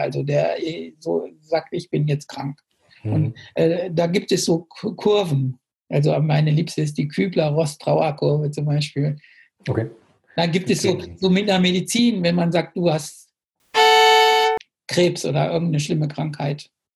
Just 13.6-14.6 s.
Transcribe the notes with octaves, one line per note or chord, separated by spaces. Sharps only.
A4 F#5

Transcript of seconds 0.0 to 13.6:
Also der äh, so sagt, ich bin jetzt krank. Mhm. Und äh, da gibt es so Kurven. Also meine liebste ist die Kübler-Ross-Trauer-Kurve zum Beispiel. Okay. Da gibt es so, so mit der Medizin, wenn man sagt, du hast